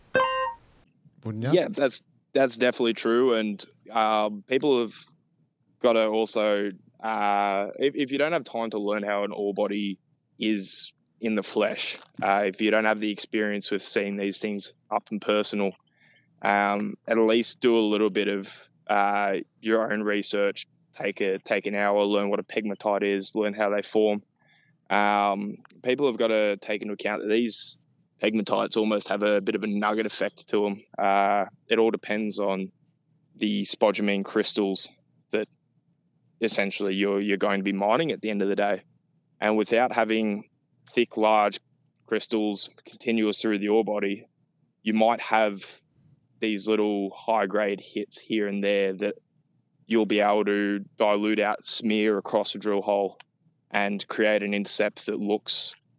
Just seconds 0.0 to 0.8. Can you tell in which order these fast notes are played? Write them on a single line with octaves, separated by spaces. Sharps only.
C5 C6 A#5